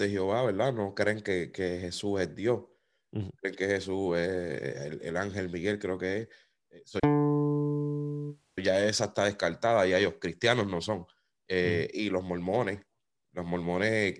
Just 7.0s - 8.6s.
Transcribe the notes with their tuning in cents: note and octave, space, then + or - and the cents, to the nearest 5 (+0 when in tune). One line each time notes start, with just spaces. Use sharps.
D3 -5